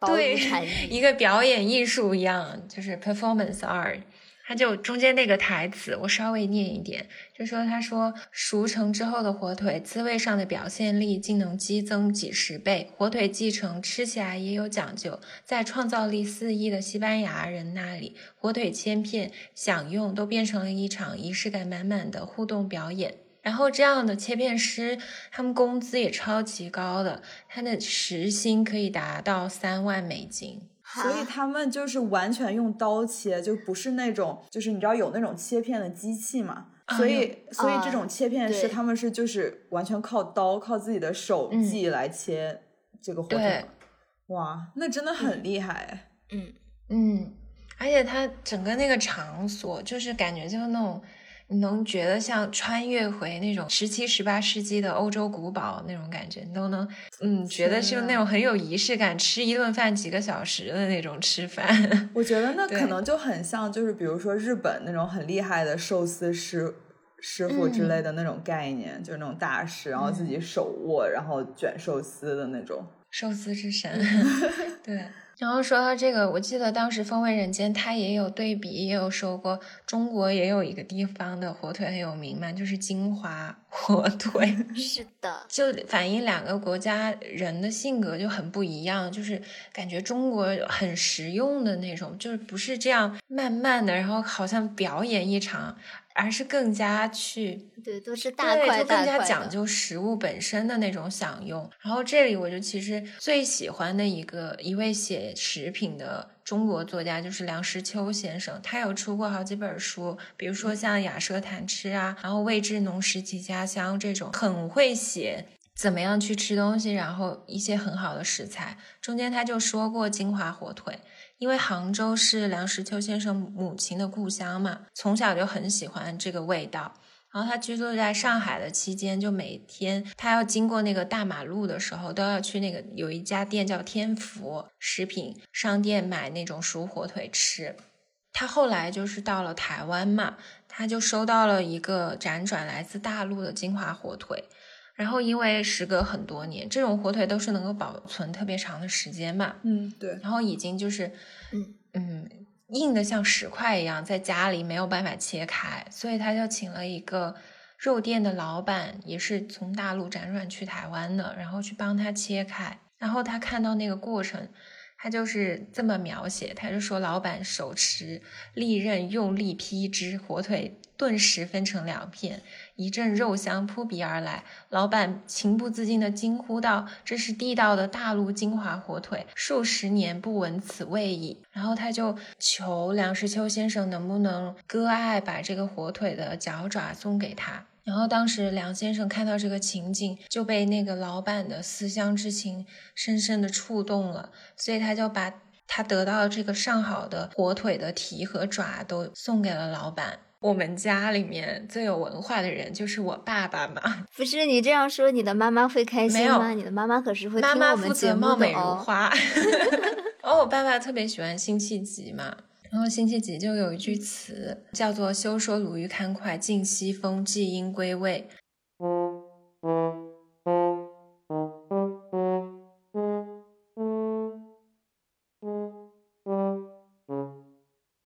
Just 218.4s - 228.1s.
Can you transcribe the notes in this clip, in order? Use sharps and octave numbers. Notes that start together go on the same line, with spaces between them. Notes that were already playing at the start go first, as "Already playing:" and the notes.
F3
E3
F3
D#3
G3
F#3
G#3
A3
G#3
G3
C#3